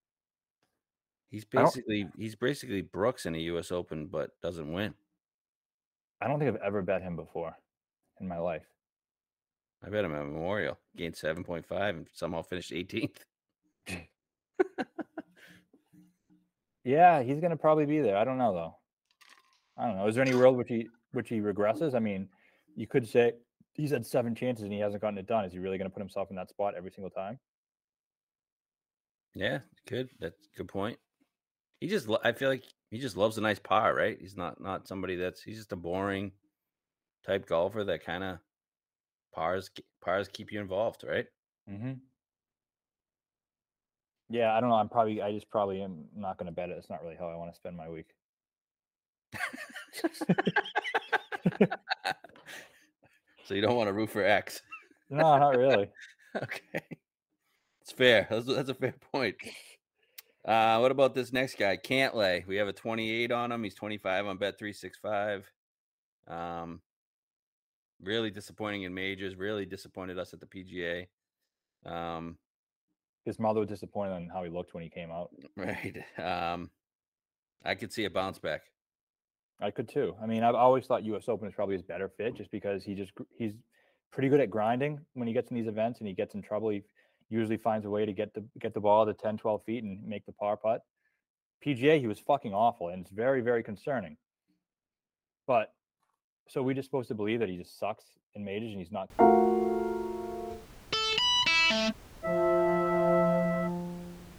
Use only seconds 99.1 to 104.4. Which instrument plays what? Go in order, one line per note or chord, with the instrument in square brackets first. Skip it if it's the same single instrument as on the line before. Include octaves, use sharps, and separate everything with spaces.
[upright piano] A3 F4 F#4 A4 A#4 F5
[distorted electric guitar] A4
B5
E4
A3
[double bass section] F3 [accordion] E5